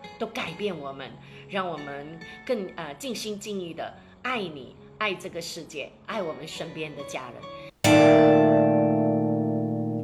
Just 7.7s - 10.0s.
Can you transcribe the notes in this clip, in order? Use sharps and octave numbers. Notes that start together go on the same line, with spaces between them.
A#2 D#3 A3 D5 E5 A5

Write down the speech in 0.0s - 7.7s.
都改变我们，让我们更呃尽心尽意的爱你、爱这个世界、爱我们身边的家人。